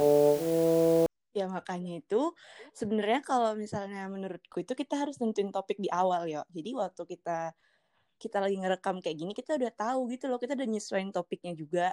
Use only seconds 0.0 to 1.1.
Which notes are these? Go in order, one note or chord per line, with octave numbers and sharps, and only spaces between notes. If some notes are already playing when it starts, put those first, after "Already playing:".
Already playing: D3
E3